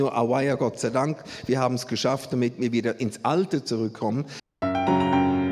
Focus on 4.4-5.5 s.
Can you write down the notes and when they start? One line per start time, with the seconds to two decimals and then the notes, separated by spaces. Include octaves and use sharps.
4.62 F#2 E5
4.75 G5
4.87 C#3 F#3 A#5
5.00 A#5
5.13 F#2 G5